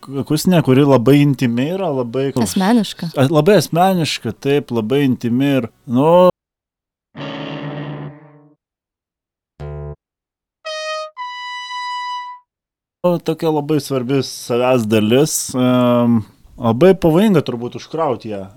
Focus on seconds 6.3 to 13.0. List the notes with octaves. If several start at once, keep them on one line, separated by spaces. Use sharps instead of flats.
D2 D3 D#3 C#4
D2
D#5
B5